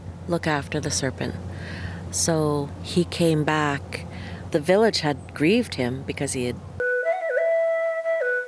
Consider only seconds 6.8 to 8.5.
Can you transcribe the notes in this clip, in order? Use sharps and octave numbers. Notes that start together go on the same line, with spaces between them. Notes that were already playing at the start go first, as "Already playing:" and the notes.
Already playing: B4
E5
F#5
E5
B4
E5
E5
B4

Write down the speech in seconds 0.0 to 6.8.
look after the serpent. So he came back. The village had grieved him because he had